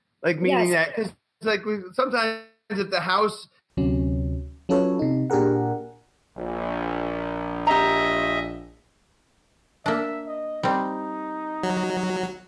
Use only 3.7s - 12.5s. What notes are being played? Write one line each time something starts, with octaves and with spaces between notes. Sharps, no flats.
D2 C3 F#3 C#4
F#3 C#4 F4 A4 B4 C#5
C3 D#4
A#2 D4 G4 G#4 A#4 F#5
A#1
G4 D#5 E5 A#5
A#3 D4 E5
D#5
G3 C4 D#4
F#3